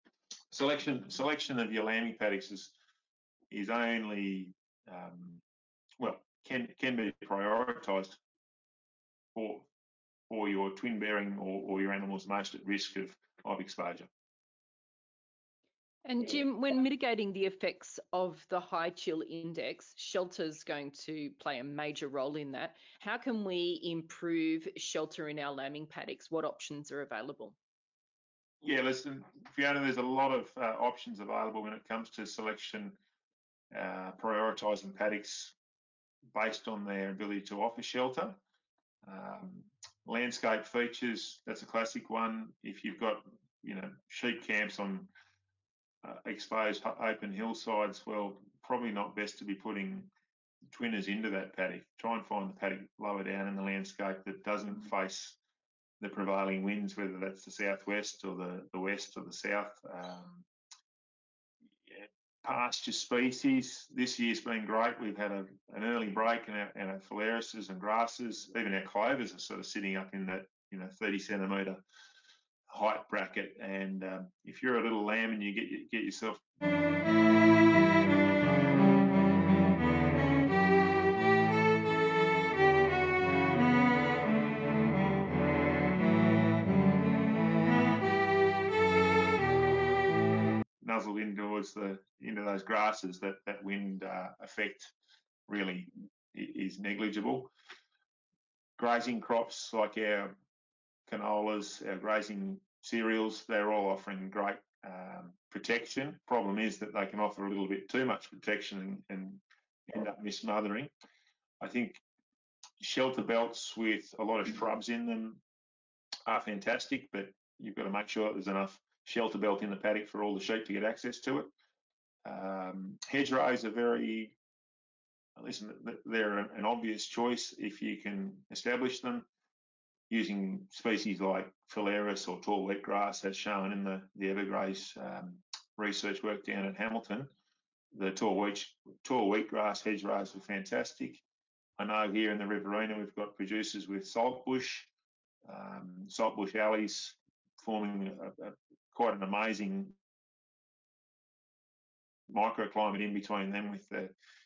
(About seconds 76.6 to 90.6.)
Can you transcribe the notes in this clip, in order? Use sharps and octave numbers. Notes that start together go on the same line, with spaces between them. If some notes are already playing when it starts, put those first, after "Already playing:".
Already playing: F#2 E3 D4
A2 E3 E4
G2 E3
D4
F#2 C#3 E3
G3
F#2 E3 G3
G3
E2 D3 B3
C#4
F#2 E3 G4
A2 E3 G4
A4
F#2 E3 A4
E2 D3 G4
F#4
F#2 C#3 E3
B3
E2 D3
A3
E2 D3
G3
E2 D3 F#3
A2 E3
F#2 D3 G3
A3
A2 E3
B3
G2 E3 G4
F#2 E3 A4
E2 B2 G4
A2 E3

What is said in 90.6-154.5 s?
nuzzled in towards the into those grasses, that that wind uh, effect really is negligible. Grazing crops like our canolas, our grazing cereals, they're all offering great um, protection. Problem is that they can offer a little bit too much protection and, and end up mismothering. I think shelter belts with a lot of shrubs in them are fantastic, but you've got to make sure there's enough shelter belt in the paddock for all the sheep to get access to it. Um, hedgerows are very, listen, they're an obvious choice if you can establish them using species like Phalaris or tall wheatgrass, as shown in the, the Evergraze um, research work down at Hamilton. The tall wheat tall wheatgrass hedgerows are fantastic. I know here in the Riverina we've got producers with saltbush um, saltbush alleys, forming a, a, quite an amazing microclimate in between them with the